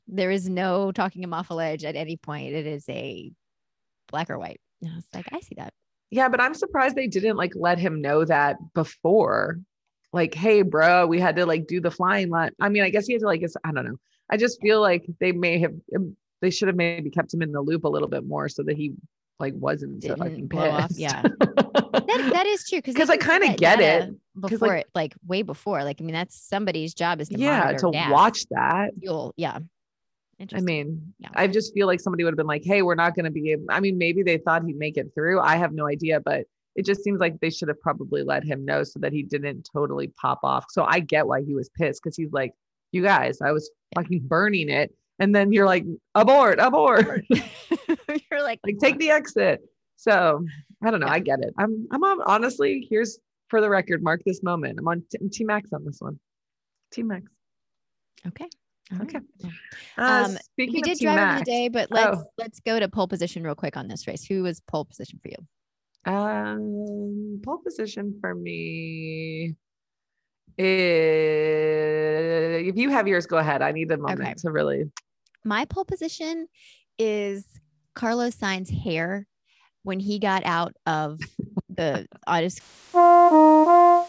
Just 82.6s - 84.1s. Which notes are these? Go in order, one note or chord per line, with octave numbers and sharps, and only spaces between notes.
F4
D#4
F4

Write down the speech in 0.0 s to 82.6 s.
There is no talking him off a ledge at any point. It is a black or white. And I was like, I see that. Yeah, but I'm surprised they didn't like let him know that before. Like, hey, bro, we had to like do the flying line. I mean, I guess he had to like, I don't know. I just feel like they may have, they should have maybe kept him in the loop a little bit more so that he like wasn't so fucking blow off. pissed. Yeah. that, that is true because I kinda get it. before like- it, like way before. Like I mean, that's somebody's job is to yeah, to gas, watch that. You'll Yeah, I mean, Yeah. I just feel like somebody would have been like, hey, we're not going to be able, I mean, maybe they thought he'd make it through. I have no idea, but it just seems like they should have probably let him know so that he didn't totally pop off. So I get why he was pissed because he's like, you guys, I was Yeah. fucking burning it. And then you're like, abort, abort, like, like take the exit. So I don't know. Yeah. I get it. I'm, I'm on, honestly, here's for the record, mark this moment. I'm on t- Max on this one. T Max. okay, All Okay. right. Uh, Um, speaking We did of Max, the day, but let's Oh. let's go to pole position real quick on this race. Who was pole position for you? Um, pole position for me. is- if you have yours, go ahead. I need a moment Okay. to really. My pole position is Carlos Sainz's hair when he got out of the out